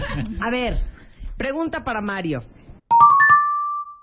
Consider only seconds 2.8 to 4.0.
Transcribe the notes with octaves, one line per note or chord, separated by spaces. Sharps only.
A#5
D6
C#6
A6
D6